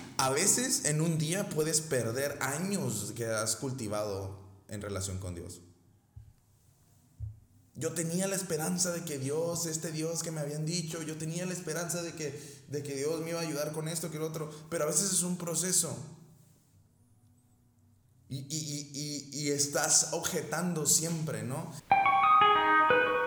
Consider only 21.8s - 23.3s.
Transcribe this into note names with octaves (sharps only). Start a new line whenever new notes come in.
G5
C#6
D#6
G#4
D#4
B4
C#6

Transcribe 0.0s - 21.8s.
A veces en un día puedes perder años que has cultivado en relación con Dios. Yo tenía la esperanza de que Dios, este Dios que me habían dicho, yo tenía la esperanza de que, de que Dios me iba a ayudar con esto, que lo otro, pero a veces es un proceso. Y, y, estás objetando siempre, ¿no?